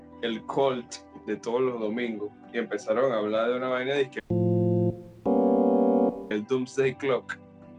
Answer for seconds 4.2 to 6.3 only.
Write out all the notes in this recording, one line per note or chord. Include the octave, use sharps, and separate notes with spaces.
A2 F3
G3 A#3 B3 C#4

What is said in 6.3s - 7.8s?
el Doomsday Clock.